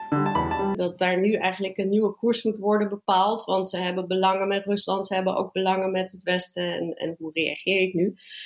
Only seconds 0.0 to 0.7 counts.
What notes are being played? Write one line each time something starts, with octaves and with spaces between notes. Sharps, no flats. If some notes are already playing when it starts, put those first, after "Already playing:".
Already playing: A5
D3 G3
A5
E2 B5
A5
G3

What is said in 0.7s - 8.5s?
Dat daar nu eigenlijk een nieuwe koers moet worden bepaald. Want ze hebben belangen met Rusland, ze hebben ook belangen met het Westen. En, en hoe reageer ik nu?